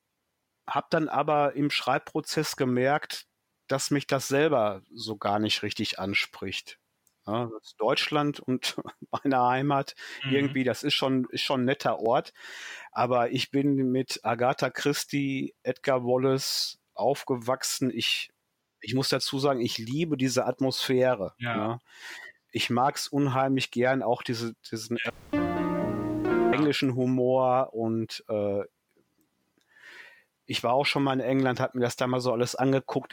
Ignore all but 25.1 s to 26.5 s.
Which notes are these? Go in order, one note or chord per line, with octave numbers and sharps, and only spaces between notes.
G#1 F#2 F3 D4
D#4
A#1 A#2 G#3
F#4
F3 A#3 F4